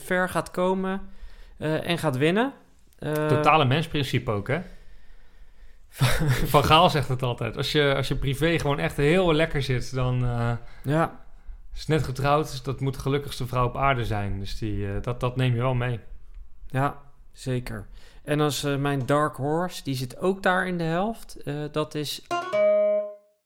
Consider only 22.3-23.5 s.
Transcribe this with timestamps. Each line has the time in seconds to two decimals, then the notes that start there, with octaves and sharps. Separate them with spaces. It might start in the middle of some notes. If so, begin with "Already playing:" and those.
22.31 F4
22.42 F#4
22.53 G#3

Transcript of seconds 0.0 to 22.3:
ver gaat komen eh, en gaat winnen. Eh, totale mensprincipe ook, hè? Van Gaal zegt het altijd. Als je, als je privé gewoon echt heel lekker zit, dan eh, Ja, is net getrouwd. Dus dat moet de gelukkigste vrouw op aarde zijn. Dus die, eh, dat, dat neem je wel mee. Ja, zeker. En als eh, mijn Dark Horse, die zit ook daar in de helft. dat is